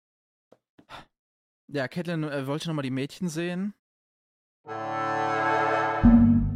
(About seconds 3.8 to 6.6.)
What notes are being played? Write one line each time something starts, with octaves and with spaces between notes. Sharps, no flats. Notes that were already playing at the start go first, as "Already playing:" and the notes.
A2 D3 A4
G1 A#3 B3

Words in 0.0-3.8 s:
Ja, Catelyn äh, wollte nochmal die Mädchen sehen.